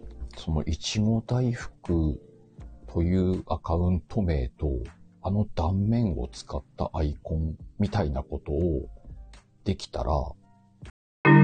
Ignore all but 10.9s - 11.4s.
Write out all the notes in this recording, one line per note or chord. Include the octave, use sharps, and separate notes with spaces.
D3 G3 D4 E4 G4